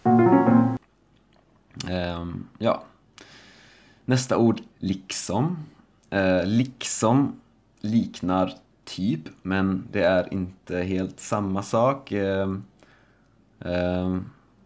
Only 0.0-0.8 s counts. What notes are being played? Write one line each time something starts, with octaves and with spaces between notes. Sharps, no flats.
A#2 F#4
F4
F#3
C#4
A#2 C4